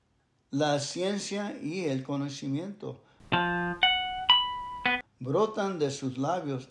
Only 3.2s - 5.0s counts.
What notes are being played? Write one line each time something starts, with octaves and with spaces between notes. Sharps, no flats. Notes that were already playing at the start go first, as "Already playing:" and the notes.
F3
F#5
B5
B3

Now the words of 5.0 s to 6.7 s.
brotan de sus labios.